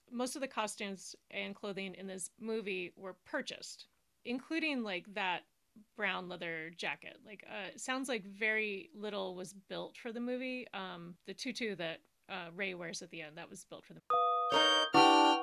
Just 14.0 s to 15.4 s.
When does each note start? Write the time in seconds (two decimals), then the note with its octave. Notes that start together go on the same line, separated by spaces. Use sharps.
14.10 B4 F5 D#6
14.52 D#4 A#4 C#5 G6
14.94 D4 E4 G4 B4 F#5 G5 C#6 F6